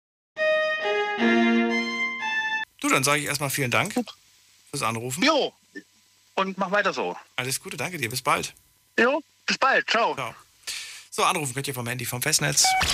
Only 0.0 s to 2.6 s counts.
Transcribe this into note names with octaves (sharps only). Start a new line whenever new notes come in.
D#5
G#4
A#3 F4
C6
A5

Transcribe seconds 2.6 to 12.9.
Du, dann sage ich erstmal vielen Dank fürs Anrufen. Jo. Und mach weiter so. Alles Gute, danke dir. Bis bald. Jo, bis bald. Ciao. Ciao. So, anrufen könnt ihr vom Handy vom Festnetz.